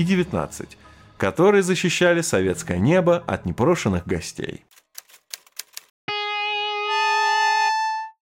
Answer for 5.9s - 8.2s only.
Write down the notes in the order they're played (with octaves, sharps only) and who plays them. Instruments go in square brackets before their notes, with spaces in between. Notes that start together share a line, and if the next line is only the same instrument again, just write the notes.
[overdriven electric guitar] G#4
[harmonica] A5